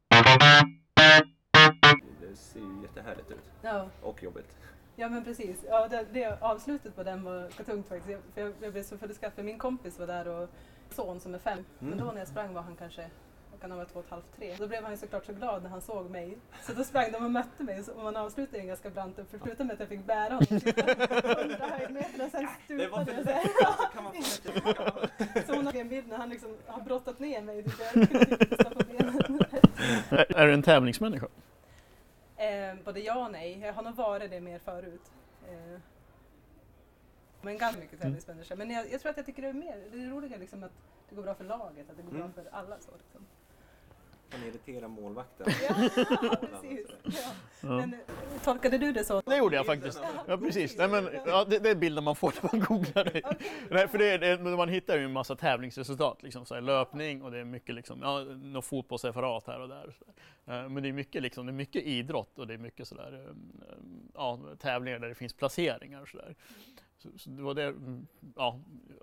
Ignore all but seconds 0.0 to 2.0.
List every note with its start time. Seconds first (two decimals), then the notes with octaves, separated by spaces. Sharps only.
0.13 A#2
0.27 C3
0.41 D3
0.98 D#3
1.55 D#3
1.84 D3